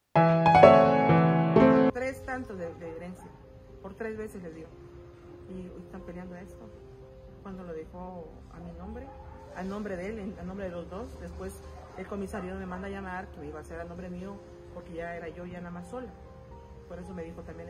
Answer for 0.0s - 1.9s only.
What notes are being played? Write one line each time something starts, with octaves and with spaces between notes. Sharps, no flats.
E3 E5 G#5
G#5
F#5
A3 C4 C#5 E5
E3
A3 C4